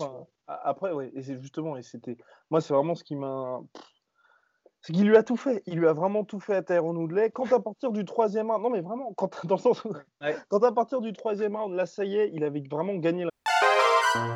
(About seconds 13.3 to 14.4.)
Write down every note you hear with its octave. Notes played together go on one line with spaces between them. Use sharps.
F5 F#5 A5
G#4 C5 D#5 G5
A#4 E5 C6 D6
B5 F#6 G6
A#2